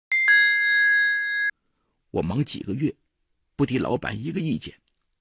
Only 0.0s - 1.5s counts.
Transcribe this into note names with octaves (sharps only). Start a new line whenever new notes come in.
C7
G#6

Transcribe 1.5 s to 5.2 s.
我忙几个月，不提老板一个意见，